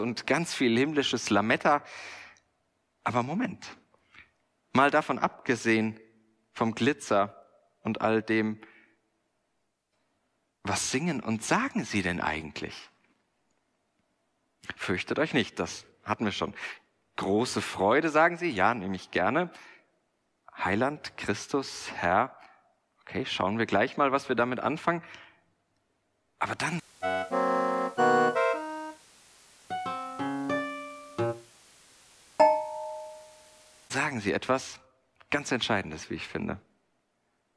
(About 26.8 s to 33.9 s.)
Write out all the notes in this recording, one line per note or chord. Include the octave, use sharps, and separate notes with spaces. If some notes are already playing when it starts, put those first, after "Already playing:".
F#2 E5 F#5
F#3 A#3 C4
B2 D#3 A#3 B3 F#4 F#6
A#4 C5 E5
D#4
F#5
C4
C#3
D5
A#2
D#5 G5 A5 A#5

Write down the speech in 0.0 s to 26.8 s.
und ganz viel himmlisches Lametta. Aber Moment. Mal davon abgesehen vom Glitzer und all dem, was singen und sagen sie denn eigentlich? Fürchtet euch nicht, das hatten wir schon. Große Freude, sagen sie, ja, nehme ich gerne. Heiland, Christus, Herr. Okay, schauen wir gleich mal, was wir damit anfangen. Aber dann